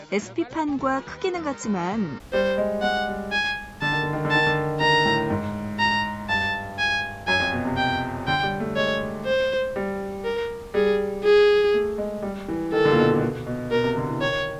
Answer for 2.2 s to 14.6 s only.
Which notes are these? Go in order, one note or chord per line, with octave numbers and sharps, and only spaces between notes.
G3 C5
G#3
G#3 F#5
G3
G#5
D3 A5
D#3
D3
D#3
D3
D#3 A5
D3
D#3 A#5
A2
G#2
A#5
G2 A5
G#5
F#2 G#5
F2
B2
C3
G5
D3 G5
G3
A3
G#3 C#5
C5
G3
A#4
G3 G#4
G#4
A3
G#3
G3
E3
D#3 A4
D3
A#2
B2
A#2
B2
B2
B2 A#4
C3
D3
E3
D#3 C#5